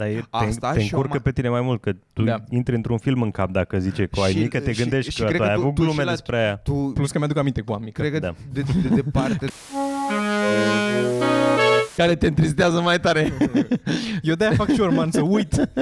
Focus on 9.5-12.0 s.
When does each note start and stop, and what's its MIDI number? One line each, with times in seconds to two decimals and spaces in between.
9.71 10.17 61
10.09 11.06 56
10.43 10.77 45
10.43 10.77 72
10.83 11.78 47
11.21 11.55 61
11.21 11.55 63
11.57 11.81 69
11.57 11.81 73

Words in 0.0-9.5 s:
Dar e, te, Asta te și încurcă eu pe tine mai mult, că tu Da. da. intri într-un film în cap dacă zice cu ai Și- mică, te și- gândești și că cred tu ai că tu- avut tu și glume la- despre aia. Tu, Plus că mi-aduc aminte cu am mică. cred că Da. de, de, de departe...